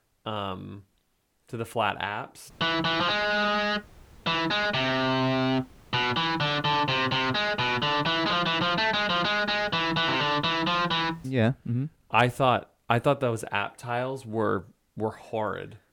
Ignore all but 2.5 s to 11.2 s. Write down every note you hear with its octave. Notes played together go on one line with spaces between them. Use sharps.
E3
E3
F3
G#3
E3
G#3
C3
B2
E3
D3
D3
C3
C3
G#3
B2
D3
E3
G#3
F3
E3
F3
A3
G#3
F3
G#3
G#3
E3
E3
C3
D3
E3
F3
E3